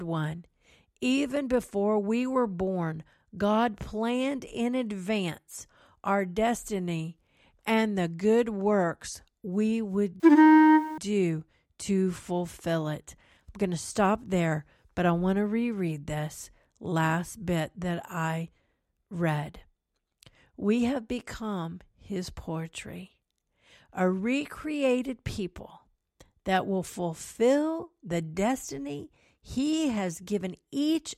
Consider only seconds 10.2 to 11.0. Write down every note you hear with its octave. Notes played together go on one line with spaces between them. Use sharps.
E4
D4
D#4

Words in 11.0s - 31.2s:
do to fulfill it. I'm going to stop there, but I want to reread this last bit that I read. We have become his poetry, a recreated people that will fulfill the destiny He has given each